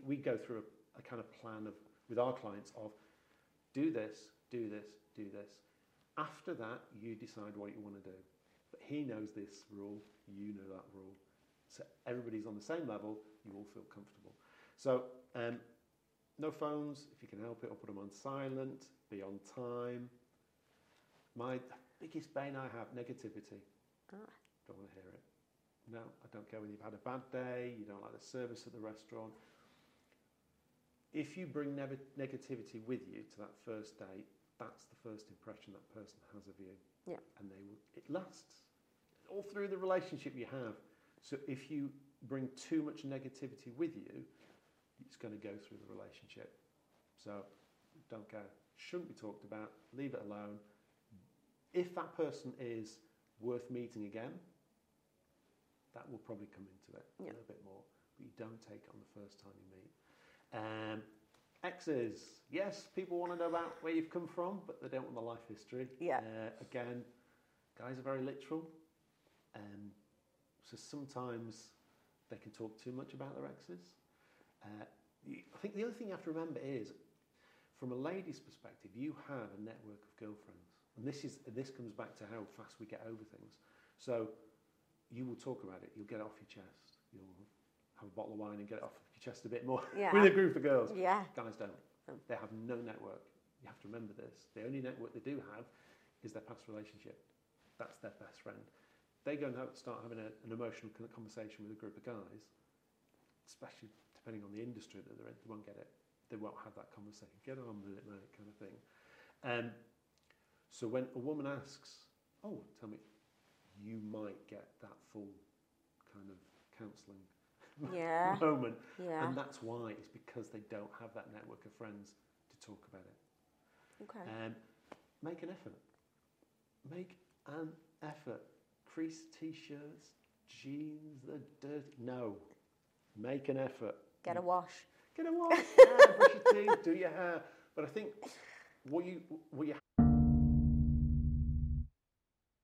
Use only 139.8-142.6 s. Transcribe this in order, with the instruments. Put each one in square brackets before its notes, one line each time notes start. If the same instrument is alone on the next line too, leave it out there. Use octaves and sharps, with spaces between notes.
[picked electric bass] E1 C#2 D3 A#3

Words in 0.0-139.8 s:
we go through a, a kind of plan of with our clients of do this, do this, do this. After that, you decide what you want to do. But he knows this rule, you know that rule. So everybody's on the same level, you all feel comfortable. So, um, no phones, if you can help it, or put them on silent, be on time. My biggest bane I have, negativity. Ah. Don't want to hear it. No, I don't care whether you've had a bad day, you don't like the service at the restaurant. If you bring neg- negativity with you to that first date, that's the first impression that person has of you. Yeah. And they will, it lasts all through the relationship you have. So if you bring too much negativity with you, it's going to go through the relationship. So don't go. Shouldn't be talked about. Leave it alone. If that person is worth meeting again, that will probably come into it Yeah. a little bit more. But you don't take it on the first time you meet. Um, exes, yes, people want to know about where you've come from, but they don't want the life history. Yeah. Uh, again, guys are very literal. Um, so sometimes they can talk too much about their exes. Uh, you- I think the other thing you have to remember is, from a lady's perspective, you have a network of girlfriends, and this is this comes back to how fast we get over things. So you will talk about it. You'll get it off your chest. You'll have a bottle of wine and get it off your chest a bit more Yeah. with a group of girls. Yeah. Guys don't. They have no network. You have to remember this. The only network they do have is their past relationship. That's their best friend. They go and have, start having a, an emotional conversation with a group of guys, especially depending on the industry that they're in, they won't get it. They won't have that conversation. Get on with it, mate, kind of thing. Um, so when a woman asks, "Oh, tell me," you might get that full kind of counselling Yeah. moment. Yeah. And that's why it's because they don't have that network of friends to talk about it. Okay. Um, make an effort. Make an effort. Crease t-shirts, jeans, the dirt. No. Make an effort. Get a wash. Get a wash, yeah, brush your teeth, do your hair. But I think what you what you